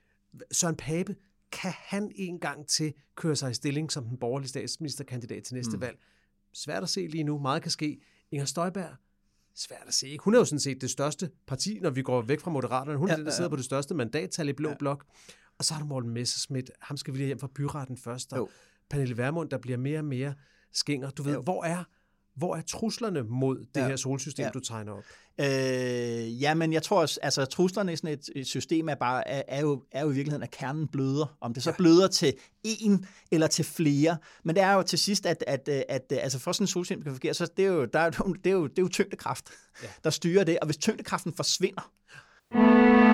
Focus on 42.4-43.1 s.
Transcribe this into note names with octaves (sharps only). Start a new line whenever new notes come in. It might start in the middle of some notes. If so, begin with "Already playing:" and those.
A3 B3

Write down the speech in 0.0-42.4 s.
Søren Pape, kan han en gang til køre sig i stilling som den borgerlige statsministerkandidat til næste mm. valg? Svært at se lige nu. Meget kan ske. Inger Støjberg, svært at se. Ikke? Hun er jo sådan set det største parti, når vi går væk fra Moderaterne. Hun er ja, den, der sidder ja. på det største mandattal i Blå ja. Blok. Og så er der Morten Messerschmidt. Ham skal vi lige hjem fra byretten først. Og Pernille Vermund, der bliver mere og mere skinger. Du ved, jo. hvor er hvor er truslerne mod det ja. her solsystem, ja. du tegner op? Øh, ja, men jeg tror, altså truslerne i sådan et, et system er, bare, er, er, jo, er jo i virkeligheden, at kernen bløder. Om det så ja. bløder til en eller til flere. Men det er jo til sidst, at, at, at, at altså for sådan et solsystem kan fungere, så det er jo, der er, det er jo, det er jo tyngdekraft, ja. der styrer det. Og hvis tyngdekraften forsvinder,